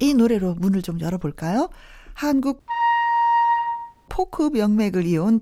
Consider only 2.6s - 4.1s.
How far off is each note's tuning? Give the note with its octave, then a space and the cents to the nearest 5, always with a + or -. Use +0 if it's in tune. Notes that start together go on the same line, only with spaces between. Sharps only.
A#5 +10